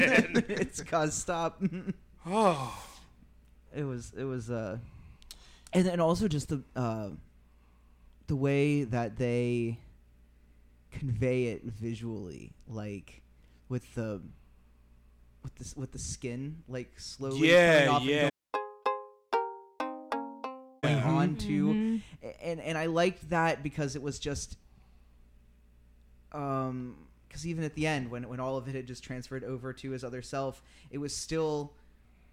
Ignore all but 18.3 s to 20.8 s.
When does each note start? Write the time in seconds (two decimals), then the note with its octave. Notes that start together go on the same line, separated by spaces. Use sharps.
18.54 G#4 C5
18.86 G#4 C5
19.33 G4 A#4
19.80 C4 D#4
20.12 A#3 C#4
20.44 C4